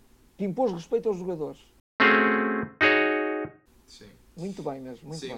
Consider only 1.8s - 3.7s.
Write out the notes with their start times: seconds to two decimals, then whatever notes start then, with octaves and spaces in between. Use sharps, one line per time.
2.00 A3 C4 C#4 F#4 G#4 F5
2.81 D#4 F#4 G#4 C#5